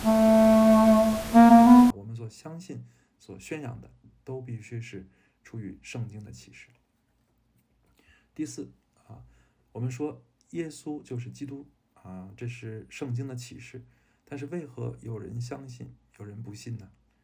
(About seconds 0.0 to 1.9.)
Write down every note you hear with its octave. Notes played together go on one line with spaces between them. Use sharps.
A3
A#3
A#3
B3